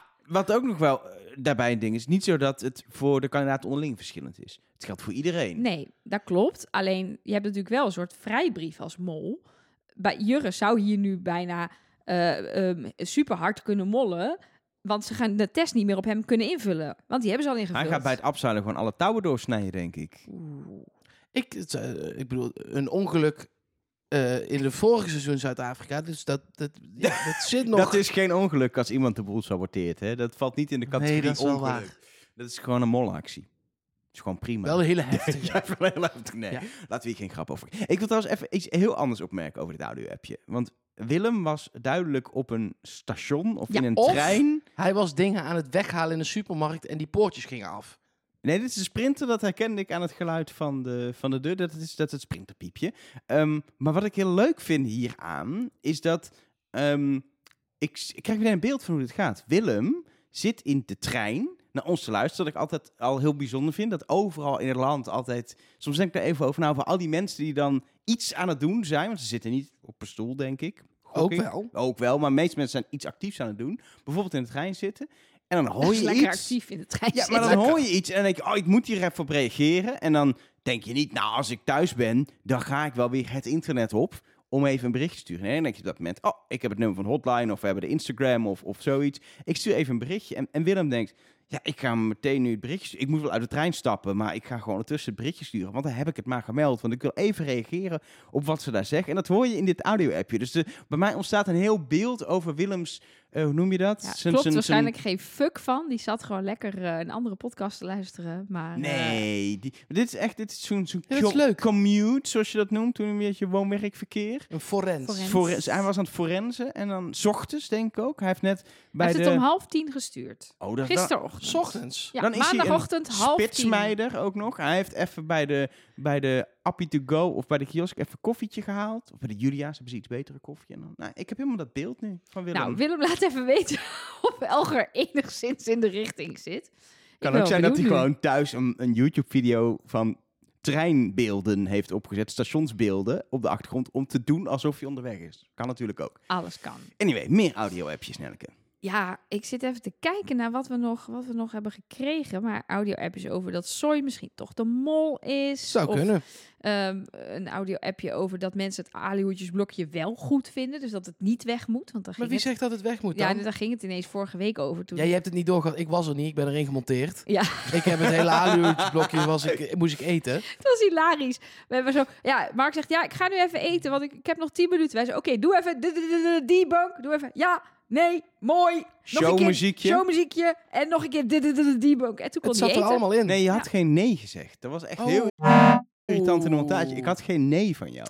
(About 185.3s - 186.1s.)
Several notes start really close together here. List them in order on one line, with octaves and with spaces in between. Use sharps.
D#3 G3 B3 A#3 G#3